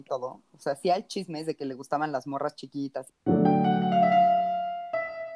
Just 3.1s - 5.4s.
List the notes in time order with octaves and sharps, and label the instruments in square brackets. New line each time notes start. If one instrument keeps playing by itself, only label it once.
[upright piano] D3 F#3 A3 D4 [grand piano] F#5
[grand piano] G5
F#5
F#5
F5
E5
F5
E5